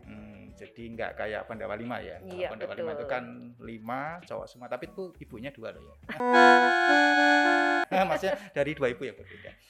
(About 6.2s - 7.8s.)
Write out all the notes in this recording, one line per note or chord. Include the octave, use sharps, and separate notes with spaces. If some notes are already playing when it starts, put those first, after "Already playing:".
Already playing: B3
F4 F#5 G#5
F4
D4
D4
F4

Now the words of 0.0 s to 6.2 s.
Hmm, jadi nggak kayak Pandawa lima ya? Iya, Pandawa lima itu kan lima cowok semua, tapi itu ibunya dua loh ya.